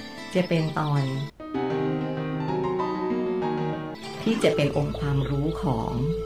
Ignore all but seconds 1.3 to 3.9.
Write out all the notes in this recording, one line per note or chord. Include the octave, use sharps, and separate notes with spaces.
D#4
C3 F#5 G#5
D#3
C4
C4
D#3
C3
A5
F#3 G#5 A#5
F#3 A#5 C6
D#4 A5 B5
F#3
A#3
F#3
D#3 G#5 A#5
D#3
D#3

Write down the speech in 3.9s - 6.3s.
ที่จะเป็นองค์ความรู้ของ